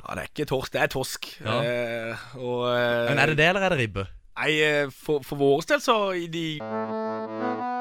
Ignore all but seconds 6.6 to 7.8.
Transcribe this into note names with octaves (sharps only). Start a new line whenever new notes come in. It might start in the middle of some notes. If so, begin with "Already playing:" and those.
Already playing: A2
A3
A3
A2
A2
B3
B3